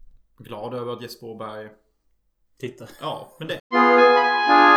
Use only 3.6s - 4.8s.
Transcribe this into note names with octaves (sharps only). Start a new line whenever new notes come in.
B3 F4 G#4 C6
G#5
B5
G#5
D4 F4 G#4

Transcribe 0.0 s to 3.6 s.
glad över att Jesper Åberg Titta. Ja, men det.